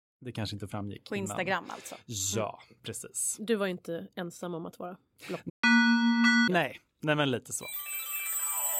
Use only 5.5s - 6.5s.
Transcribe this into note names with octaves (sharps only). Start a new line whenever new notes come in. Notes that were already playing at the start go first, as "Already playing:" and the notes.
A#3 D6 F#6 B6
D6 F#6 B6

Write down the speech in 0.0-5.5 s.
Det kanske inte framgick. På men- Instagram alltså. Ja, precis. Du var inte ensam om att vara blockad.